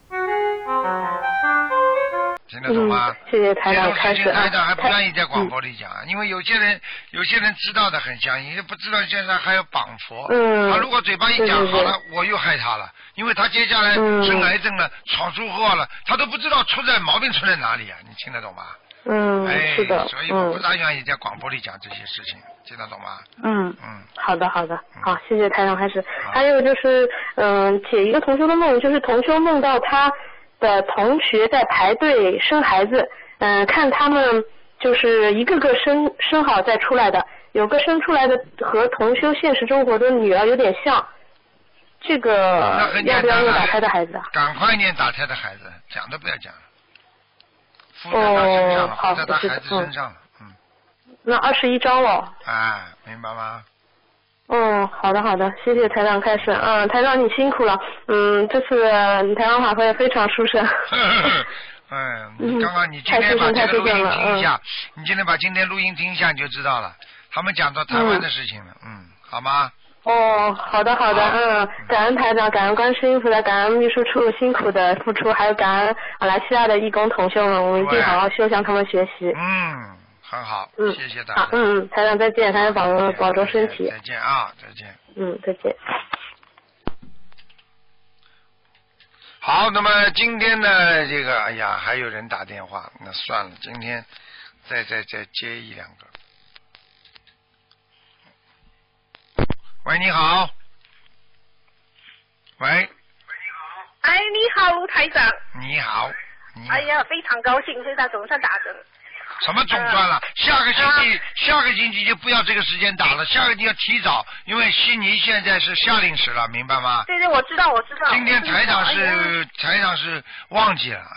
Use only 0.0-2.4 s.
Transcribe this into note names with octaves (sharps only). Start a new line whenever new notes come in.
F#4
G#4
C4
F#3
F3
G5
D4
C5
C#5
F4